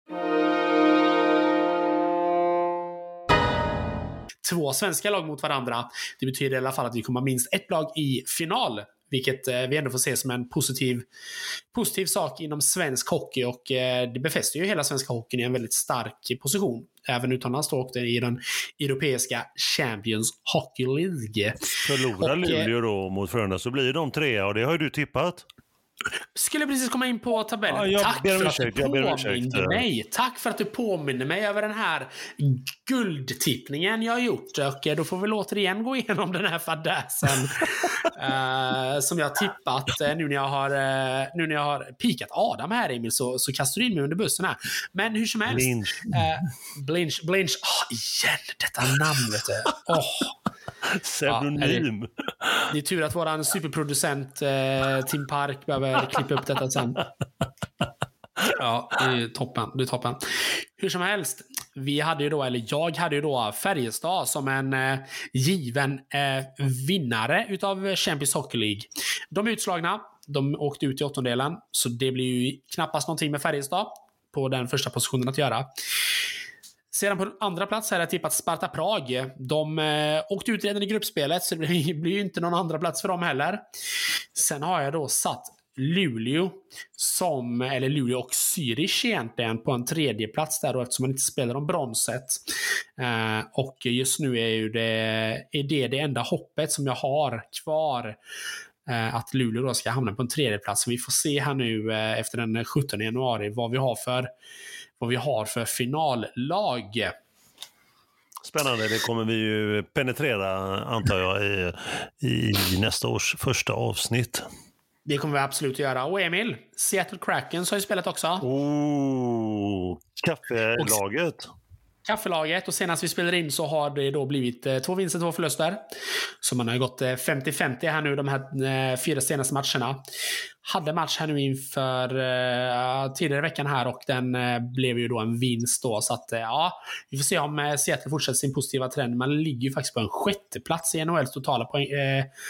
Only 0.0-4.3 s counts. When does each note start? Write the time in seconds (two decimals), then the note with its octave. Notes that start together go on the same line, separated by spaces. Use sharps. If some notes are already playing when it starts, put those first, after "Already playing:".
0.12 F3 D#4 A#4
3.29 E1 A1 F2 G#4 B4 D#5 A#5 D#6